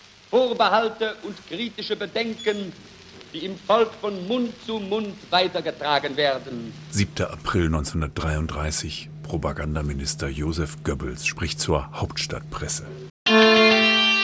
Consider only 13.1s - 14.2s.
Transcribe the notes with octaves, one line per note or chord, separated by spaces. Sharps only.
A3 F4
F4
F4
G4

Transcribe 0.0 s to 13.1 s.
Vorbehalte und kritische Bedenken, die im Volk von Mund zu Mund weitergetragen werden. 7. April 1933. Propagandaminister Josef Goebbels spricht zur Hauptstadtpresse.